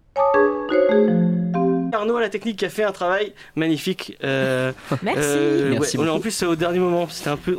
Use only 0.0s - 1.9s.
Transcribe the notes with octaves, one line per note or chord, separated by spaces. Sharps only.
C#5 G#5 A5 D6 D#6
D4 G#4 B4 C#6 G#6
D#4 F#4 C5 C#5
A3 G#4
F3
C4 G4 F5